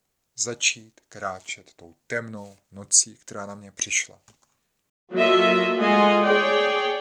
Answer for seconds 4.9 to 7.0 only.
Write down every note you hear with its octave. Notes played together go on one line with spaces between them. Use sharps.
F#3 A#3 F4 A4 D#5 E5
G#3 A3 F4 D#5 F#5 G#5
G#4 C#5 D5 G5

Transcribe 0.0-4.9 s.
začít kráčet tou temnou nocí, která na mě přišla.